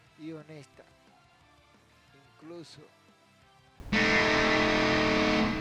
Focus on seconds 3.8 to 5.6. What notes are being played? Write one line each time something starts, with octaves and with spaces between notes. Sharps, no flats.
A3 D#4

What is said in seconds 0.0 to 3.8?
y honesta. Incluso